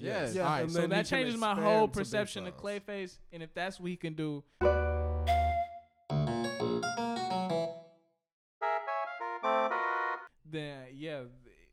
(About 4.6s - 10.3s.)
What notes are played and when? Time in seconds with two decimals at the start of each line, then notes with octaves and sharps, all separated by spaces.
4.61 D#2 F#4 B4 D5
5.27 F5
6.10 D2
6.27 A#2
6.44 C#5
6.60 A#1
6.83 F5
6.97 A#3
7.16 F#4
7.31 F#3
7.50 E3
8.62 G#4 A#4 E5
8.87 C#5 E5 G#5
9.06 F5
9.20 F4 A#4
9.43 A3 C4 D6
9.70 F4 F#4 A#4 B4 D#5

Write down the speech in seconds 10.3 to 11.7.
then yeah, th-